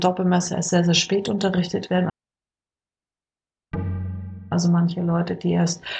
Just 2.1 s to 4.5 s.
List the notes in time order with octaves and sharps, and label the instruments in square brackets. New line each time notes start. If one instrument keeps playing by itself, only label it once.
[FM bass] F#2 [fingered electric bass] E3 F#3 G#3